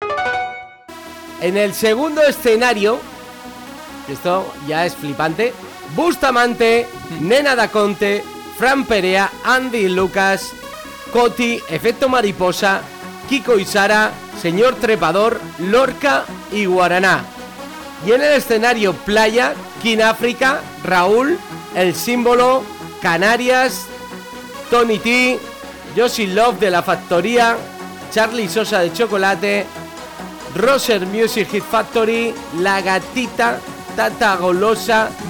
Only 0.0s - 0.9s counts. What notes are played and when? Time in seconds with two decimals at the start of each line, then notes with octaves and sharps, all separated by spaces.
0.02 G#4
0.10 D5
0.17 F#5
0.25 B4
0.33 F#5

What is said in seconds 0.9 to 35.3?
En el segundo escenario, esto ya es flipante, Bustamante, Nena Daconte, Fran Perea, Andy Lucas, Coti, Efecto Mariposa, Kiko y Sara, Señor Trepador, Lorca y Guaraná. Y en el escenario Playa, King África, Raúl, El Símbolo, Canarias, Tony T, Josie Love de la Factoría, Charlie Sosa de Chocolate, Roser Music Hit Factory, La Gatita, Tata Golosa,